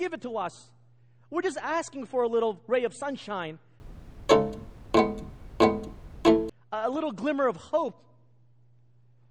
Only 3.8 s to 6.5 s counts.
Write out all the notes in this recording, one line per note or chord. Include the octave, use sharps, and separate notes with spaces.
C#3 G#3 D#4 A4 C#5
A2 G#3 B3
A2 G#3 B3
E3 A3 E4